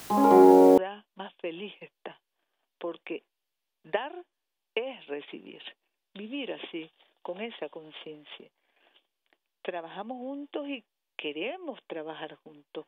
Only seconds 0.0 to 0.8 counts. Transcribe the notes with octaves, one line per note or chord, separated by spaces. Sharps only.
G#3
C#4
A#4
F#3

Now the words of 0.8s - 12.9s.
da, más feliz está, porque dar es recibir, vivir así, con esa conciencia. Trabajamos juntos y queremos trabajar juntos,